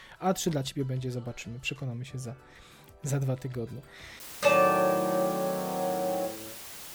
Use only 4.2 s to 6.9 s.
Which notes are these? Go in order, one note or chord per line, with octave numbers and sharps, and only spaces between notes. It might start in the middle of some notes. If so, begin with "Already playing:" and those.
A2 D#3 F#3 C4 D5 A5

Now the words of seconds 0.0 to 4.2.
A czy dla ciebie będzie, zobaczymy. Przekonamy się za, za dwa tygodnie.